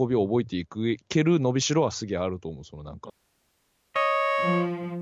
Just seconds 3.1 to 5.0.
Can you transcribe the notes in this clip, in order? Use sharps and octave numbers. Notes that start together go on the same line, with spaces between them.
C#5 D#5
F3